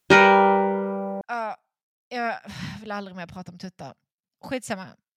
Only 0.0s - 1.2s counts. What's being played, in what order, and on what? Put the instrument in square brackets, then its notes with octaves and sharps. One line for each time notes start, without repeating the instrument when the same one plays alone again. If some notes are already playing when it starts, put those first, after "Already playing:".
[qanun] G3 A#4 B4